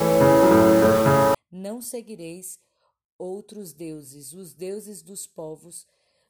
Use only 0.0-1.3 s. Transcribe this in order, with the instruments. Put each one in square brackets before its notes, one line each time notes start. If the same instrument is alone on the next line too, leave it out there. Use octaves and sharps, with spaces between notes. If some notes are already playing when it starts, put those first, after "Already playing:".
Already playing: [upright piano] E3 [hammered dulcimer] A3 E4 C#5
[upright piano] C#3
F#2
A2
[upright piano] A2 [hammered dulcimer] A3 E4 C#5
[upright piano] C#3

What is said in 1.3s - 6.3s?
Não seguireis outros deuses, os deuses dos povos